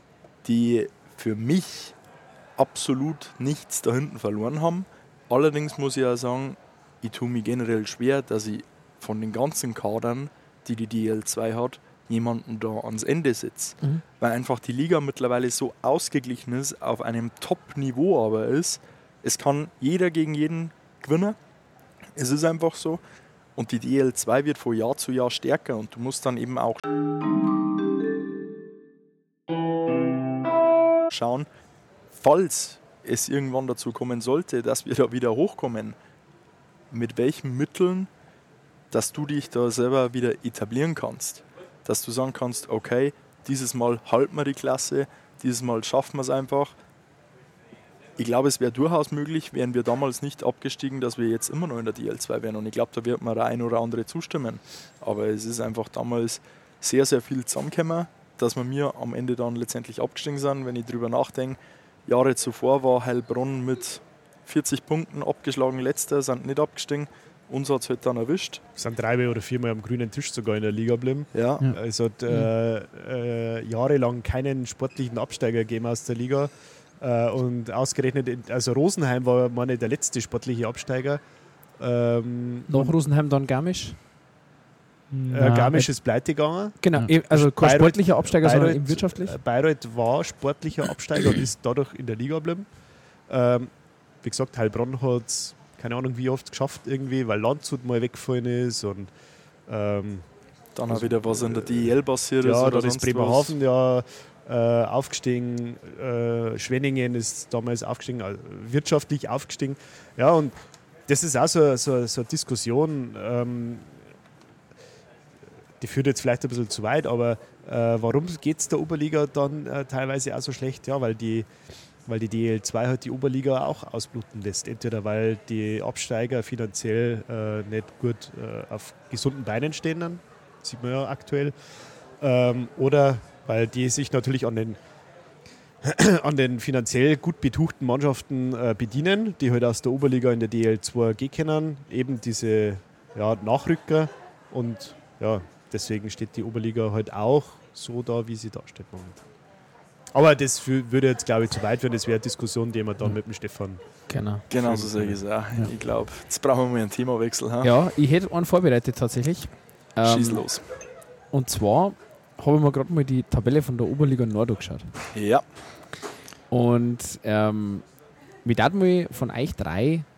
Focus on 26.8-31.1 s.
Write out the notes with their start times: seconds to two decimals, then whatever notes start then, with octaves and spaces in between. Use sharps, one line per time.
26.84 D#3 D4 G#4 G5 E6
27.21 E3 G3 G#3 A#3 C4 D#4
27.44 C6 D6
27.78 C#4 G4
28.00 A4 A6
29.49 E3
29.88 C3
30.45 E4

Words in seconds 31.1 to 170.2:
schauen, falls es irgendwann dazu kommen sollte, dass wir da wieder hochkommen, mit welchen Mitteln, dass du dich da selber wieder etablieren kannst. Dass du sagen kannst, okay, dieses Mal halten wir die Klasse, dieses Mal schaffen wir es einfach. Ich glaube, es wäre durchaus möglich, wären wir damals nicht abgestiegen, dass wir jetzt immer noch in der DL2 wären. Und ich glaube, da wird mir der ein oder andere zustimmen. Aber es ist einfach damals sehr, sehr viel zusammengekommen, dass wir mir am Ende dann letztendlich abgestiegen sind. Wenn ich drüber nachdenke, Jahre zuvor war Heilbronn mit 40 Punkten abgeschlagen letzter, sind nicht abgestiegen. Uns hat es halt dann erwischt. sind drei oder viermal am grünen Tisch sogar in der Liga geblieben. Ja, Ja. Es hat äh, äh, jahrelang keinen sportlichen Absteiger gegeben aus der Liga. Äh, und ausgerechnet, in- also Rosenheim war meine der letzte sportliche Absteiger. Ähm, Nach Rosenheim dann Garmisch. äh, Garmisch ist pleite gegangen. Genau, Ja. also kein Bayreuth- sportlicher Absteiger, sondern Bayreuth- eben wirtschaftlich. äh, Bayreuth war sportlicher Absteiger und ist dadurch in der Liga geblieben. Ähm, wie gesagt, Heilbronn hat es keine Ahnung wie oft geschafft irgendwie, weil Landshut mal weggefallen ist und ähm, dann auch wieder was in der DEL passiert ist. ja, dann ist Bremerhaven ja äh, aufgestiegen, äh, Schwenningen ist damals aufgestiegen, also wirtschaftlich aufgestiegen. Ja, und das ist auch so, so, so eine Diskussion, ähm, die führt jetzt vielleicht ein bisschen zu weit, aber äh, warum geht es der Oberliga dann äh, teilweise auch so schlecht? Ja, weil die, weil die DL2 halt die Oberliga auch ausbluten lässt. Entweder weil die Absteiger finanziell äh, nicht gut äh, auf gesunden Beinen stehen, dann, sieht man ja aktuell, ähm, oder weil die sich natürlich an den, an den finanziell gut betuchten Mannschaften äh, bedienen, die halt aus der Oberliga in der DL2 gehen können, eben diese ja, Nachrücker und ja, deswegen steht die Oberliga halt auch so da, wie sie da steht momentan. Aber das fü- würde jetzt, glaube ich, zu weit werden. Das wäre eine Diskussion, die wir dann mit dem Stefan. Genau. Genau so sehe ich es auch. Ich glaube, jetzt brauchen wir mal einen Themawechsel. Ha? Ja, ich hätte einen vorbereitet tatsächlich. Schieß Ähm, los. Und zwar habe ich mir gerade mal die Tabelle von der Oberliga Nord angeschaut. Ja, Und ähm, mich darf mal von euch drei